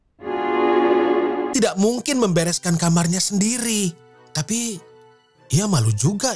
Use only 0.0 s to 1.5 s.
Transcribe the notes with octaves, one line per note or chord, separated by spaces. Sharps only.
B3 D4 F4 F#4 G#4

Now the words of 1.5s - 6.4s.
tidak mungkin membereskan kamarnya sendiri. Tapi ia malu juga